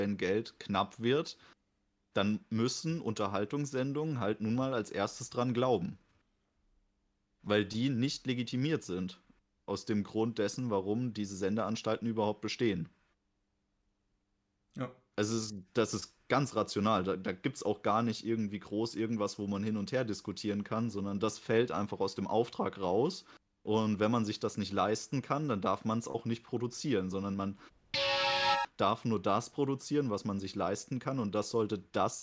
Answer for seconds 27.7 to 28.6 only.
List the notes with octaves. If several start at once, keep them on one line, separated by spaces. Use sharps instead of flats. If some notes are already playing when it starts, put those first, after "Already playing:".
F#3 D4 C#5 G#5 A#5 E6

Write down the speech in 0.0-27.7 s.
wenn Geld knapp wird, dann müssen Unterhaltungssendungen halt nun mal als erstes dran glauben. Weil die nicht legitimiert sind. Aus dem Grund dessen, warum diese Sendeanstalten überhaupt bestehen. Ja. Es ist, das ist ganz rational. Da, da gibt es auch gar nicht irgendwie groß irgendwas, wo man hin und her diskutieren kann, sondern das fällt einfach aus dem Auftrag raus. Und wenn man sich das nicht leisten kann, dann darf man es auch nicht produzieren, sondern man